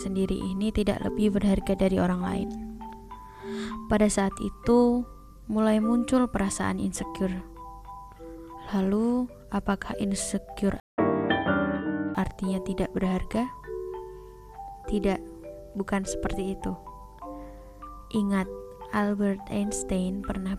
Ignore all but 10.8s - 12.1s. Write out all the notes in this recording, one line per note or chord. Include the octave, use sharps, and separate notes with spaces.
G#1 G2 A#3 E4 G4 C#6
C#2 E4 G5 A6 G7
E2 G3 C#4 D4 F6 F#6
G2 D#3